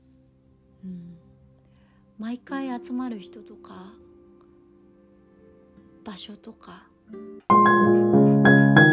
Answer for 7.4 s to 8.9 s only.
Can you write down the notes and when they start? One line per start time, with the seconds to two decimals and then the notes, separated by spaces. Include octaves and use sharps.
7.50 A#2 G#3 C6
7.66 G#6
7.81 A#2 G#3
8.13 C#3 G#3
8.44 C#3 G#3 G#6
8.76 D#3 G#6